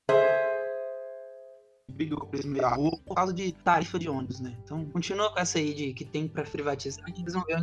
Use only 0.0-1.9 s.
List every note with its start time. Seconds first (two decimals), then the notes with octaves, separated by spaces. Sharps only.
0.09 G#4 C5 E5